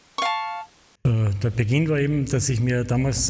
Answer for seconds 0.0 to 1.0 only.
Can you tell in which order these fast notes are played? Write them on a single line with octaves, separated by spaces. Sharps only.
C#6 F5 A5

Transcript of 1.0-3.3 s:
Äh, der Beginn war eben, dass ich mir damals,